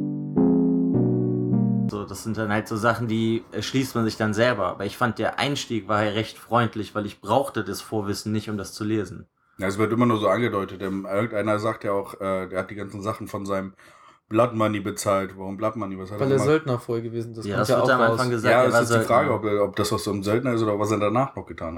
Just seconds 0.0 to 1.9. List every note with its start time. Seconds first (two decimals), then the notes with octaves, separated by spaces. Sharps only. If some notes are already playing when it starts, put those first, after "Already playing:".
Already playing: D3 G3 B3 D4
0.36 F3 G#3 C4 F4 G#4
0.93 B2 F#3 A#3 D4 F#4
1.51 B2 G3 A#3